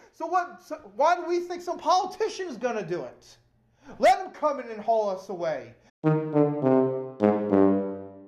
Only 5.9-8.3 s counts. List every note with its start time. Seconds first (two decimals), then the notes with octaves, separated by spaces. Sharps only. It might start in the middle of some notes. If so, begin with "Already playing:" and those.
6.04 D#3
6.33 D3
6.63 C3
7.21 G#2
7.50 G2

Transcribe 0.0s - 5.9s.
So what? So why do we think some politician is going to do it? Let them come in and haul us away.